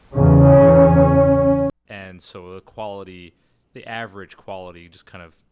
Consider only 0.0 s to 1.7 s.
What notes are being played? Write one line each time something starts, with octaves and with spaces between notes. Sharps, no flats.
E2 C#3 C#4
E2 C#3